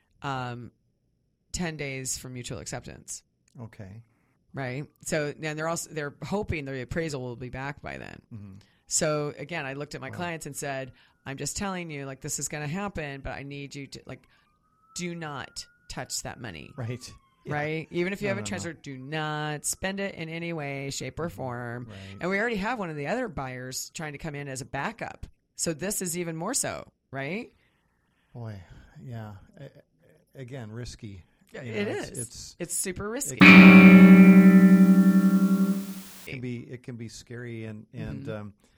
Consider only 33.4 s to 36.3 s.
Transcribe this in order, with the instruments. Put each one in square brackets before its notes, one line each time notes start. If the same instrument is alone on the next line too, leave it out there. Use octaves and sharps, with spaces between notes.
[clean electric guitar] F#3 G3 C4 C#4 D#4